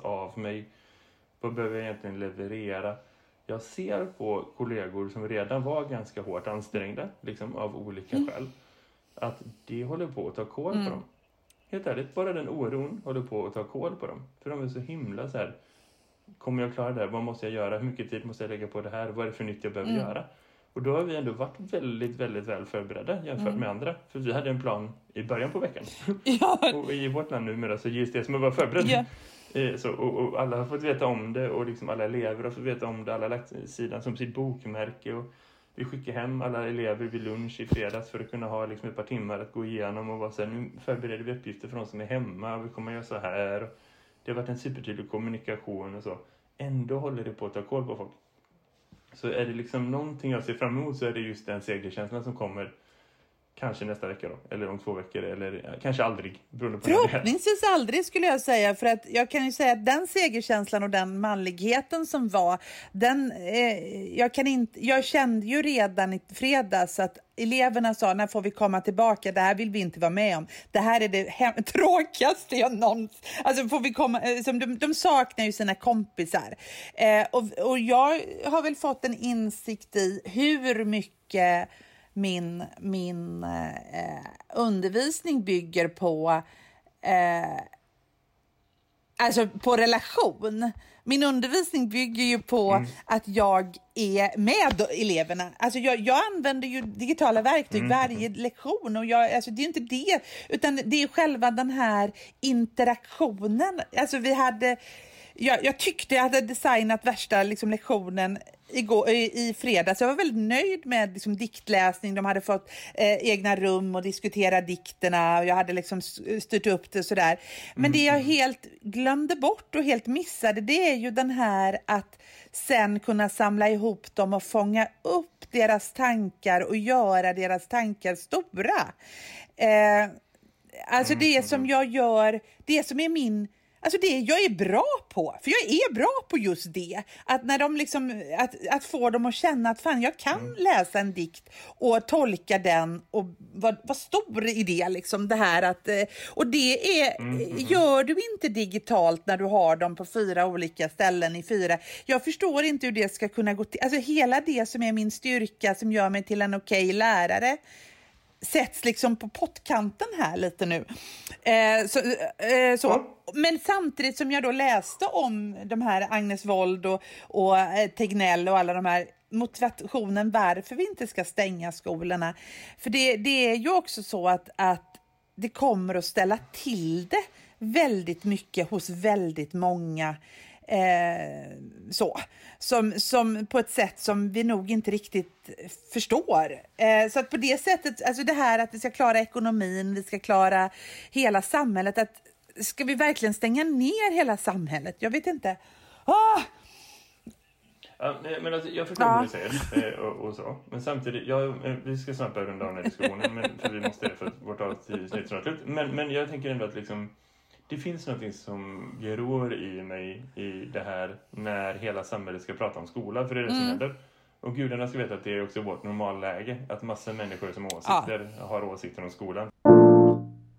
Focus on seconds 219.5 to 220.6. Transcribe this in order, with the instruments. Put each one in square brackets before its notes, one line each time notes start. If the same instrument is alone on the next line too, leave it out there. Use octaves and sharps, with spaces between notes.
[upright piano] A#2 F3 A3 D4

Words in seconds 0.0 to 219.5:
av mig? Vad behöver jag egentligen leverera? Jag ser på kollegor som redan var ganska hårt ansträngda, liksom av olika mm. skäl att det håller på att ta koll mm. på dem. Helt ärligt, bara den oron håller på att ta koll på dem. För de är så himla så här, kommer jag klara det här? Vad måste jag göra? Hur mycket tid måste jag lägga på det här? Vad är det för nytt jag behöver mm. göra? Och då har vi ändå varit väldigt, väldigt väl förberedda jämfört mm. med andra. För vi hade en plan i början på veckan. Ja. och i vårt land numera så ges det som att vara förberedd. Yeah. Så, och, och, alla har fått veta om det och liksom alla elever har fått veta om det. Alla har lagt sidan som sitt bokmärke. Och vi skickade hem alla elever vid lunch i fredags för att kunna ha liksom ett par timmar att gå igenom och vara så här, nu förbereder vi uppgifter för de som är hemma och vi kommer att göra så här. Det har varit en supertydlig kommunikation och så. Ändå håller det på att ta koll på folk. Så är det liksom någonting jag ser fram emot så är det just den segerkänslan som kommer Kanske nästa vecka då, eller om två veckor, eller eh, kanske aldrig. Förhoppningsvis aldrig skulle jag säga, för att jag kan ju säga att den segerkänslan och den manligheten som var, den, eh, jag, kan inte, jag kände ju redan i fredags att eleverna sa, när får vi komma tillbaka? Det här vill vi inte vara med om. Det här är det tråkigaste jag någonsin... Alltså får vi komma... Eh, som de, de saknar ju sina kompisar. Eh, och, och jag har väl fått en insikt i hur mycket min, min eh, undervisning bygger på eh, Alltså på relation. Min undervisning bygger ju på mm. att jag är med eleverna. Alltså jag, jag använder ju digitala verktyg mm. varje lektion och jag, alltså det är inte det, utan det är själva den här interaktionen. Alltså vi hade jag, jag, tyckte jag hade designat värsta liksom, lektionen igår, i, i fredags. Jag var väldigt nöjd med liksom, diktläsning. De hade fått eh, egna rum och diskutera dikterna och jag hade liksom styrt upp det sådär. Men mm. det jag helt glömde bort och helt missade det är ju den här att sen kunna samla ihop dem och fånga upp deras tankar och göra deras tankar stora. Eh, alltså mm. det som jag gör, det som är min Alltså det jag är bra på, för jag är bra på just det. Att, när de liksom, att, att få dem att känna att fan, jag kan mm. läsa en dikt och tolka den och vara var stor i det. Liksom, det här att, eh, och det är, mm, mm, mm. gör du inte digitalt när du har dem på fyra olika ställen i fyra. Jag förstår inte hur det ska kunna gå till. Alltså hela det som är min styrka som gör mig till en okej okay lärare sätts liksom på pottkanten här lite nu. Eh, så, eh, så. Men samtidigt som jag då läste om de här Agnes Wold och, och eh, Tegnell och alla de här motivationen varför vi inte ska stänga skolorna. För det, det är ju också så att, att det kommer att ställa till det väldigt mycket hos väldigt många Eh, så, som, som på ett sätt som vi nog inte riktigt förstår. Eh, så att på det sättet, alltså det här att vi ska klara ekonomin, vi ska klara hela samhället, att ska vi verkligen stänga ner hela samhället? Jag vet inte. Ah! Ja, men alltså, jag förstår ja. vad du säger eh, och, och, så. Men samtidigt, ja, eh, vi ska snart börja runda av den här diskussionen men, för vi måste det för att vårt avsnitt snart slut. Men, men jag tänker ändå att liksom det finns något som gror i mig i det här när hela samhället ska prata om skola, för det är det mm. som händer. Och gudarna ska veta att det är också vårt normalläge. Att massa människor som har åsikter ja. har åsikter om skolan.